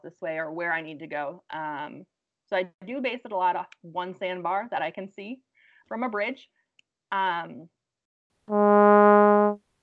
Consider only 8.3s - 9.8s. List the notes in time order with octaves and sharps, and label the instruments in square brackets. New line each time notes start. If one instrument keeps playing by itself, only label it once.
[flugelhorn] G#3